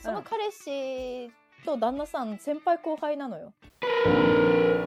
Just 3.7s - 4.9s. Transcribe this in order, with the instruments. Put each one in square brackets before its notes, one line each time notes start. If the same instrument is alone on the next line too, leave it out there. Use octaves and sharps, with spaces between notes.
[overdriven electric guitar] A#4 B4
[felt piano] A#1 D#3 C4